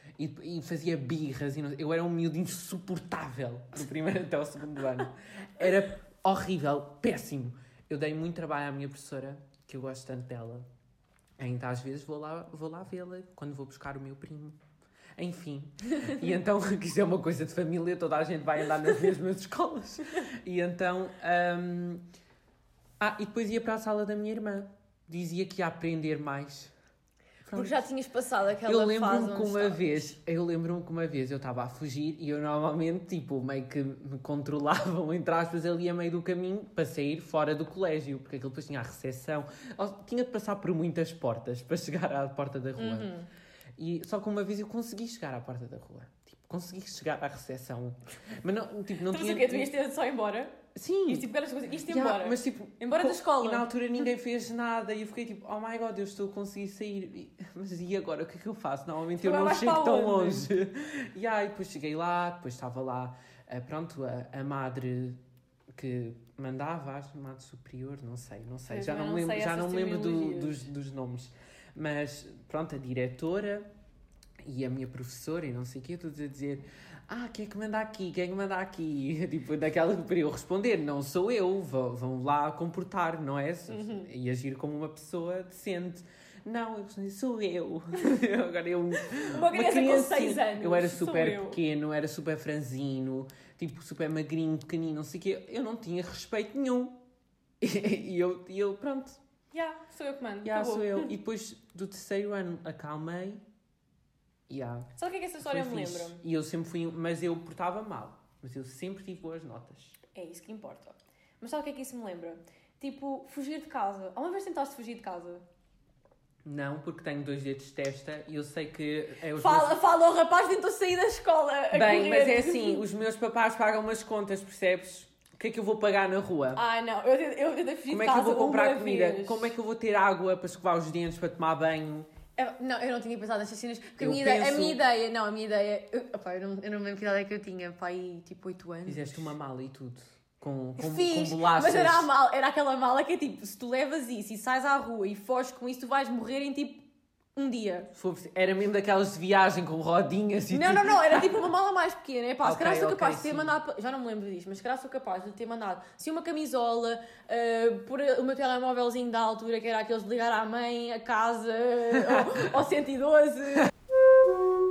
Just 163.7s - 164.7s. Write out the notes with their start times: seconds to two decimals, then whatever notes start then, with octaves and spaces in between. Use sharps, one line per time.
163.90 C5
164.26 F#4